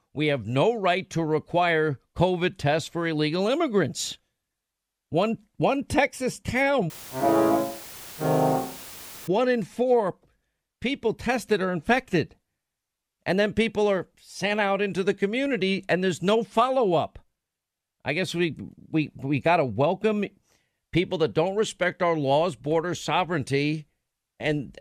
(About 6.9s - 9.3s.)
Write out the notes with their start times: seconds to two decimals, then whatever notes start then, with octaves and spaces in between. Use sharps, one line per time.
7.12 C3
7.19 A1 A2 C#3 G#3 C#4 E4
8.20 C2 C3 D#3 F#3 A3 C4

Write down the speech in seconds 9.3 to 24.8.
one in four people tested are infected. And then people are sent out into the community and there's no follow up. I guess we, we, we got to welcome people that don't respect our laws, border sovereignty, and,